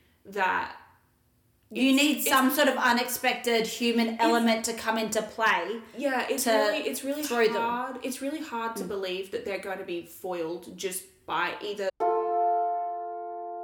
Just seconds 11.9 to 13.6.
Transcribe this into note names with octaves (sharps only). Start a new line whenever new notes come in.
F4 A4